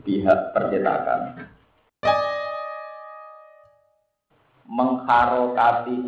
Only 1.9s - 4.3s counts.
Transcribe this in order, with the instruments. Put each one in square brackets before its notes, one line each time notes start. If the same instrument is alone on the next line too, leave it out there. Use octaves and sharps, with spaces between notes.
[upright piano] D5 D#5 G#5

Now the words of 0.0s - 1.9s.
pihak percetakan,